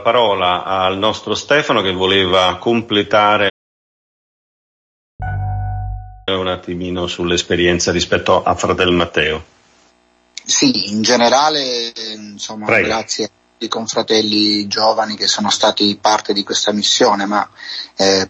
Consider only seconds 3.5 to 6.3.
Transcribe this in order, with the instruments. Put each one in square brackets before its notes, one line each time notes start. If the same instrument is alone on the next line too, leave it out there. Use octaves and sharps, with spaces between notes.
[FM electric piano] G1 F#5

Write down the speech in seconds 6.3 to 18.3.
un attimino sull'esperienza rispetto a Fratel Matteo. Sì, in generale, insomma, Prego. grazie i confratelli giovani che sono stati parte di questa missione, ma eh,